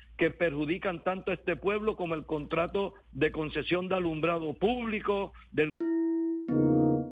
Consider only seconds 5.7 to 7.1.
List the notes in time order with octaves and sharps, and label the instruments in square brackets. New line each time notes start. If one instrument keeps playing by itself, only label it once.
[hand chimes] E4
[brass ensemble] E2 C#3 F3 A#3 D#4 [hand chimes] B3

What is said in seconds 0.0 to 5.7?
que perjudican tanto a este pueblo como el contrato de concesión de alumbrado público, del